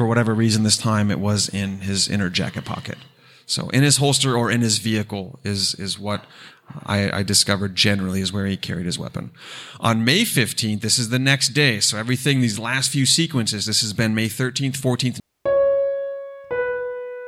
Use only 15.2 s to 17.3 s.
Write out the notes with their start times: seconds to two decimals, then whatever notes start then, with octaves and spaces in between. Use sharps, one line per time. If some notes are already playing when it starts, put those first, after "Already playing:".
15.45 C#5
16.51 B4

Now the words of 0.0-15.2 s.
For whatever reason this time it was in his inner jacket pocket. So in his holster or in his vehicle is is what I, I discovered generally is where he carried his weapon. On May 15th, this is the next day. So everything, these last few sequences, this has been May 13th, 14th.